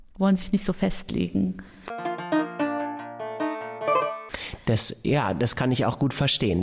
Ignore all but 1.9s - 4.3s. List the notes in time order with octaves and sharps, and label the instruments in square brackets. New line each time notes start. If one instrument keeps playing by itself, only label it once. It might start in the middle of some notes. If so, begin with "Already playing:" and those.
Already playing: [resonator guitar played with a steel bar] A#3
F3
F4
F3
D#4
A#3
A#2 D4
A#2
A#2
A3
A3 D#4
A#2
A3
D5
C5
A3 D5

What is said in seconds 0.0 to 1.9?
wollen sich nicht so festlegen.